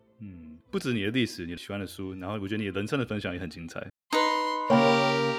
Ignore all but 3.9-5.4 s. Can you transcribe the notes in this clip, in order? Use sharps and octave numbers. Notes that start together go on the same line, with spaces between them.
D#4 B4 C6
C#3 A#3 G4 A#4 C#5 G5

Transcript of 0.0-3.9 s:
嗯，不止你的历史，你喜欢的书，然后我觉得你的人生的分享也很精彩。